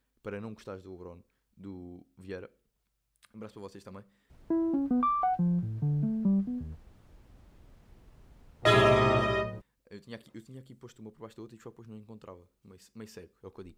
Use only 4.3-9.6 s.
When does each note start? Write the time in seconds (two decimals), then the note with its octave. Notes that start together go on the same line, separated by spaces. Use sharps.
4.50 E4
4.73 C#4
4.91 B3
5.03 D6
5.23 F#5
5.39 F3
5.63 A2
5.82 D3
6.03 A3
6.25 G3
6.47 B3
6.61 D#2
8.65 B1 A2 C3 G3 E4 G#4 D#5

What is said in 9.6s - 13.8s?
Eu tinha aqui, eu tinha aqui posto uma por baixo da outra e só depois não encontrava. Meio, meio cego, é o que eu digo.